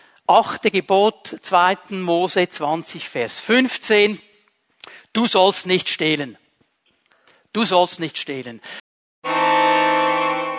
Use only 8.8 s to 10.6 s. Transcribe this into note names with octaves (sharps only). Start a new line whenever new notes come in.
E3 C4 D#4 A5 C#6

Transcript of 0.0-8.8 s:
achte Gebot, 2. Mose 20, Vers 15. Du sollst nicht stehlen. Du sollst nicht stehlen.